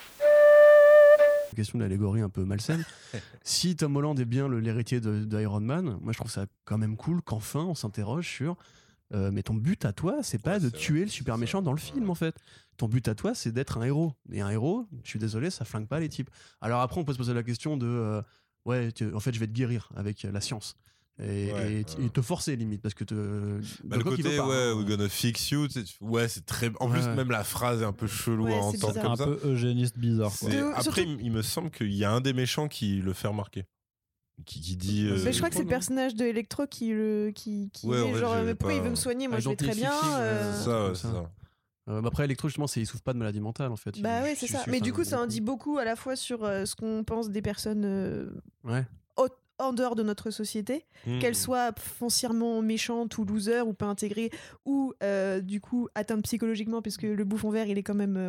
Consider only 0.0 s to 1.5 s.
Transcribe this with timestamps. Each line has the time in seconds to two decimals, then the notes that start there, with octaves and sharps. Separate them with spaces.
0.21 D5
1.19 D5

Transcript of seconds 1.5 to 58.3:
question de l'allégorie un peu malsaine. si Tom Holland est bien l'héritier de, de Iron Man, moi je trouve ça quand même cool qu'enfin on s'interroge sur euh, mais ton but à toi, c'est pas Ouais, de c'est tuer vrai, le super méchant dans le film Ouais. en fait. Ton but à toi, c'est d'être un héros. Et un héros, je suis désolé, ça flingue pas les types. Alors après, on peut se poser la question de euh, ouais, tu- en fait, je vais te guérir avec la science. Et, Ouais, et- ouais. et te forcer limite parce que te, Bah, le côté pas, ouais, hein. we're gonna fix you, ouais, c'est très. En plus, Ouais. même la phrase est un peu chelou Ouais, à entendre bizarre. comme un ça. peu eugéniste bizarre. Quoi. Après, surtout- il me semble qu'il y a un des méchants qui le fait remarquer. Qui, qui dit. euh, Mais je crois que c'est le non personnage de Electro qui le qui, qui dit genre pourquoi pas- il veut me soigner? Moi Ah, je vais très bien euh, C'est ça, ouais, comme c'est ça. Euh, après, Electro, justement, c'est- il souffre pas de maladie mentale, en fait. Bah Il- ouais, je c'est ça. Mais du coup, ça en dit beaucoup à la fois sur euh, ce qu'on pense des personnes euh, Ouais. En dehors de notre société, Hmm. qu'elles soient foncièrement méchantes ou losers ou pas intégrées ou euh, du coup atteintes psychologiquement puisque le bouffon vert il est quand même euh,